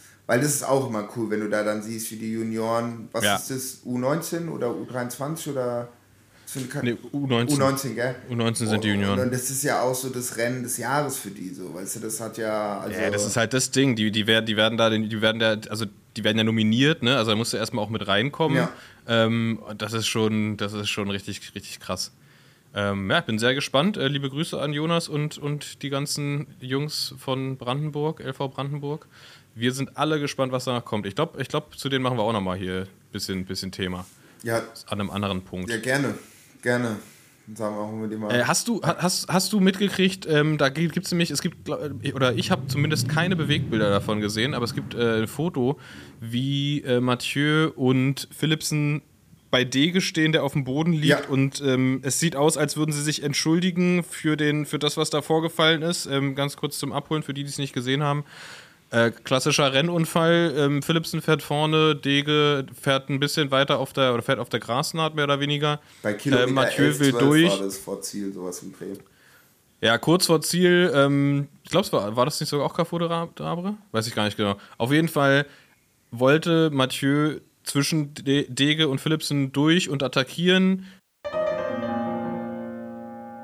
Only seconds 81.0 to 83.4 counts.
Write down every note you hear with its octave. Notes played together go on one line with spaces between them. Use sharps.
D5
F3 D#5
F3 D5
C5
A#2
D5
A#2
F3
F3